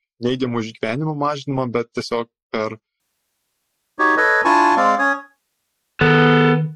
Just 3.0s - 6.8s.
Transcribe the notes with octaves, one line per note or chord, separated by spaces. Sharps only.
D#4 F#4 G4 C#5
A4 B4 C#5 D#5
D4 E4 F4 G#5 A5 C#6
G#3 C4 D5 F5
C#4 C#5 D#6
D#3 B3 A4 A#4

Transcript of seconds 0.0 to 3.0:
neigiamų išgyvenimų mažinimą, bet tiesiog per